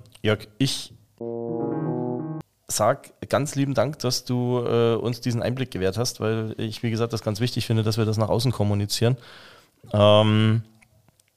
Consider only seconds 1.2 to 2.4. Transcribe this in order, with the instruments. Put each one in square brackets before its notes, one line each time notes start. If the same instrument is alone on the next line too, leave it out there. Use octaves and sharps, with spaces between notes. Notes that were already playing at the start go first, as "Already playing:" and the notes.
Already playing: [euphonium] A#2
[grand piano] E3
C#3
D#3
[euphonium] B2 [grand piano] E3
[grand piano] D#3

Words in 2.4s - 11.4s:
sag ganz lieben Dank, dass du äh, uns diesen Einblick gewährt hast, weil ich, wie gesagt, das ganz wichtig finde, dass wir das nach außen kommunizieren. Ähm,